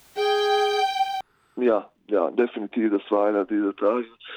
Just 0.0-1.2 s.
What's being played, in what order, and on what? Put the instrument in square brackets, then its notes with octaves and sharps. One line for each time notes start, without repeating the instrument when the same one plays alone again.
[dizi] G#4 [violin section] G5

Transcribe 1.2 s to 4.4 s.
Ja, ja, definitiv, das war einer dieser Tage.